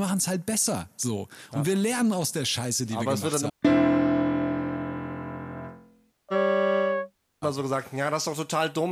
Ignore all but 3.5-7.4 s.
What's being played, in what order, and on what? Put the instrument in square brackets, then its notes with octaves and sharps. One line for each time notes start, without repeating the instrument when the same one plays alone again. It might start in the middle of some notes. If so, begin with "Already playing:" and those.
[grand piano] F1 C4 E4 [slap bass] D4
[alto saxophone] G3 [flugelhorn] C#5